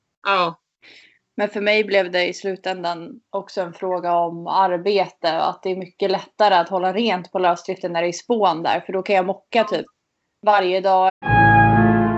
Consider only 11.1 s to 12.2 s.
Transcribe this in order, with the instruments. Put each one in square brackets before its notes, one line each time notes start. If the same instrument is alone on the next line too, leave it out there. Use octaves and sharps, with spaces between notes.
[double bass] A1 C#3 [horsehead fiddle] G#5
[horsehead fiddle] A3 F4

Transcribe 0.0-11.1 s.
ja, men för mig blev det i slutändan också en fråga om arbete och att det är mycket lättare att hålla rent på lösdriften när det är spån där. För då kan jag mocka typ varje dag